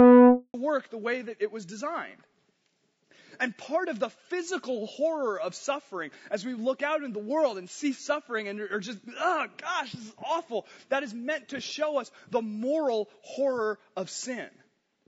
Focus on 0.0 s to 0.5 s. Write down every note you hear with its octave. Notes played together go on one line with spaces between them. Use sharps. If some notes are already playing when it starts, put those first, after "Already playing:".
Already playing: B3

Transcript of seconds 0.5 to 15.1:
work the way that it was designed. And part of the physical horror of suffering, as we look out in the world and see suffering and are just, oh gosh, this is awful, that is meant to show us the moral horror of sin.